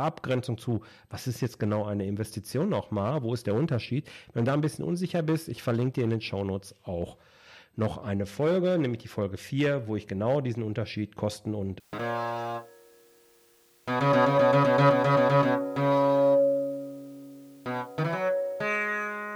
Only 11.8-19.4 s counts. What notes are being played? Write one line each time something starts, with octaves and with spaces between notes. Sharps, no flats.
G#2
A#2
B2
C#3
B2
C#3
B2
C#3
B2
C#3
B2
C#3
B2
C#3
B2
C#3
B2
D#3
E3
F#3
G#3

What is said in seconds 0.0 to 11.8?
Abgrenzung zu, was ist jetzt genau eine Investition nochmal, wo ist der Unterschied, wenn du da ein bisschen unsicher bist, ich verlinke dir in den Shownotes auch noch eine Folge, nämlich die Folge 4, wo ich genau diesen Unterschied Kosten und